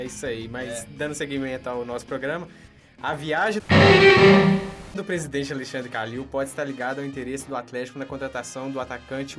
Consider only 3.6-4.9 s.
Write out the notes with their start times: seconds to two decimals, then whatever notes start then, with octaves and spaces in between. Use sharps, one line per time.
3.71 G2 E3 A3 C#4 F#4
3.80 G4
3.90 F#4
4.00 G4
4.09 F#4
4.17 A2 E3 G3 G4